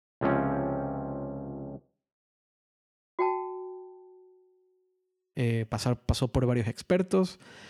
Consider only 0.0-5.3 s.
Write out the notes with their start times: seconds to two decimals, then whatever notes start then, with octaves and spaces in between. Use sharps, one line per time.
0.21 C#2 C3 F3 C4 C#4
3.19 F#4 G5 A5